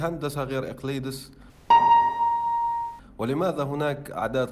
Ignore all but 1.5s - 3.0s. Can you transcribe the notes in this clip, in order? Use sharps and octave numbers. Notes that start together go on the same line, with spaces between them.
A#5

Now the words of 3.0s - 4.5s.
ولماذا هناك أعداد